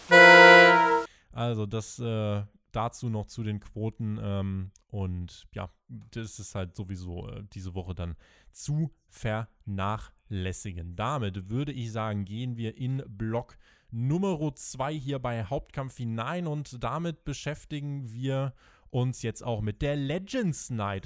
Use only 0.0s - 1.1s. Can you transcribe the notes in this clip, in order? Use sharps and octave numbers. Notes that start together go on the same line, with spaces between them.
F3 E4 A#4 B4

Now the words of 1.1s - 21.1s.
Also das äh, dazu noch zu den Quoten ähm, und ja, das ist halt sowieso äh, diese Woche dann zu vernachlässigen. Damit würde ich sagen, gehen wir in Block Nummer 2 hier bei Hauptkampf hinein und damit beschäftigen wir uns jetzt auch mit der Legends Night.